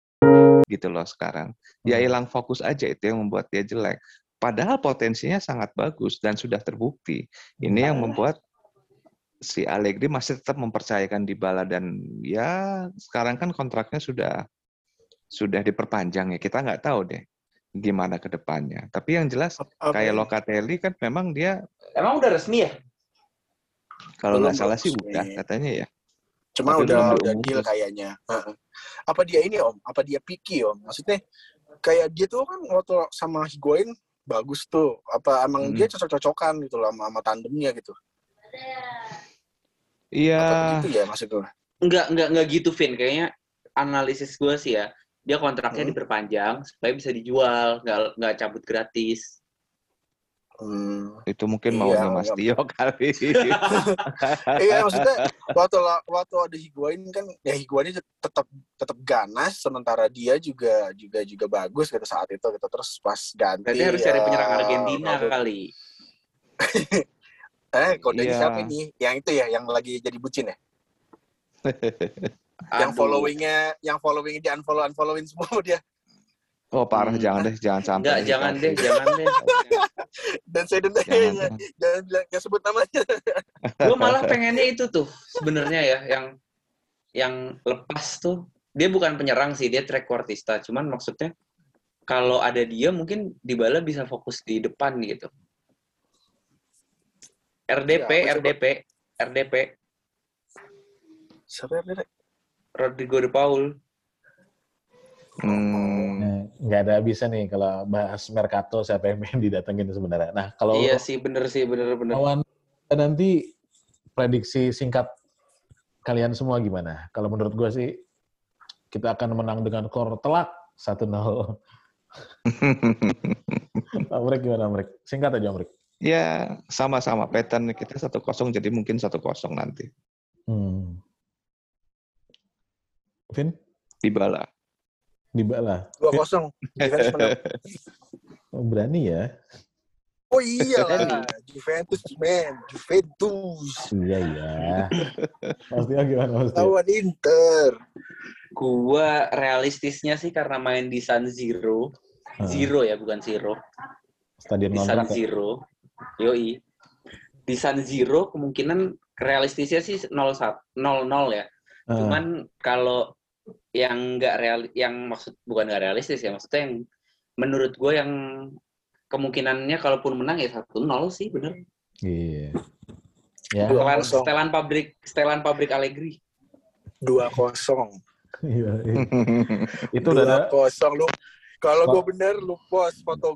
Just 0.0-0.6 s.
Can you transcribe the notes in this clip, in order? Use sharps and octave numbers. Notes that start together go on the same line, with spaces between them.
C#3 A#4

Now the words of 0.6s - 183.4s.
gitu loh sekarang. Ya Hmm. hilang fokus aja itu yang membuat dia jelek. Padahal potensinya sangat bagus dan sudah terbukti. Ini yang membuat si Allegri masih tetap mempercayakan Dybala dan ya sekarang kan kontraknya sudah sudah diperpanjang ya. Kita nggak tahu deh gimana ke depannya. Tapi yang jelas Apa- kayak Locatelli kan memang dia Emang udah resmi ya? kalau nggak salah sih udah katanya ya. Cuma Tapi udah udah deal kayaknya. Heeh. Apa dia ini om? Apa dia picky om? Maksudnya kayak dia tuh kan waktu sama Higuain bagus tuh. Apa emang Hmm. dia cocok-cocokan gitu lah sama, sama tandemnya gitu? Iya. Begitu ya maksud gue? Enggak, enggak, enggak gitu, Vin. Kayaknya analisis gue sih ya, dia kontraknya Hmm. diperpanjang supaya bisa dijual, nggak nggak cabut gratis. Hmm. Itu mungkin Iya, maunya Mas iya. Tio kali. iya maksudnya waktu la- waktu ada Higuain kan ya Higuain tetap tetap ganas sementara dia juga juga juga bagus gitu saat itu gitu terus pas ganti Berarti harus cari ya, penyerang Argentina Robert- kali. eh kodenya Iya. siapa ini yang itu ya yang lagi jadi bucin ya yang followingnya yang following di unfollow unfollowin semua dia Oh parah, Hmm. jangan deh, jangan sampai. Enggak, jangan deh, jangan deh. dan saya denda Jangan, jangan, jangan. jangan bilang jangan sebut namanya gue malah pengennya itu tuh sebenarnya ya yang yang lepas tuh dia bukan penyerang sih dia trequartista cuman maksudnya kalau ada dia mungkin Dybala bisa fokus di depan gitu RDP Ya? RDP RDP siapa ya Rek? Rodrigo de Paul Hmm, Nah, nggak ada habisnya nih kalau bahas Mercato siapa yang pengen didatengin sebenarnya. Nah, kalau iya sih bener sih bener bener lawan nanti prediksi singkat kalian semua gimana? Kalau menurut gue sih kita akan menang dengan skor telak 1-0. Amrik gimana Amrik? Singkat aja Amrik. Ya sama-sama pattern kita satu kosong jadi mungkin satu kosong nanti. Hmm. Vin? Dybala. Dybala. dua kosong Oh, berani ya? oh iya lah Juventus man Juventus Iya, iya. Tio gimana Mas Tio? lawan Inter gua realistisnya sih karena main di San Zero Hmm. Zero ya bukan Zero Stadion di San. Yoi. Di San Siro kemungkinan realistisnya sih 0 0 ya. Eh, Cuman kalau yang nggak real, yang maksud bukan nggak realistis ya, maksudnya yang menurut gue yang kemungkinannya kalaupun menang ya satu nol sih bener. Iya. Ya. Dua Setelan, setelan pabrik, setelan pabrik Allegri. dua kosong Iya, iya. Itu udah kosong lu kalau gue bener lu post foto